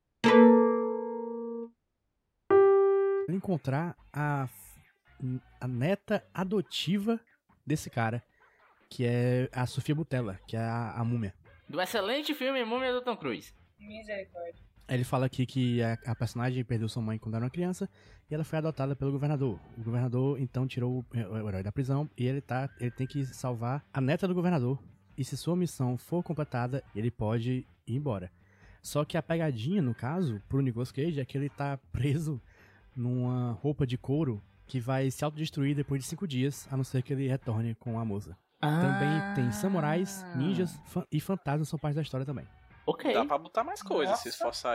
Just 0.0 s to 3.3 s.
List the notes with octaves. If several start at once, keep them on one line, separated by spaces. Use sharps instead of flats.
A#3 A4 B4
G4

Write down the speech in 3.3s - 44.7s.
ele encontrar a, a neta adotiva desse cara, que é a Sofia Butella, que é a, a múmia. do excelente filme Múmia do Tom Cruise. Misericórdia. Ele fala aqui que a, a personagem perdeu sua mãe quando era uma criança e ela foi adotada pelo governador. O governador então tirou o, o herói da prisão e ele tá, ele tem que salvar a neta do governador. E se sua missão for completada, ele pode ir embora. Só que a pegadinha, no caso, pro Nicolas Cage é que ele tá preso numa roupa de couro que vai se autodestruir depois de cinco dias, a não ser que ele retorne com a moça. Também tem samurais, ninjas fa- e fantasmas são parte da história também. Ok. Dá pra botar mais coisas se esforçar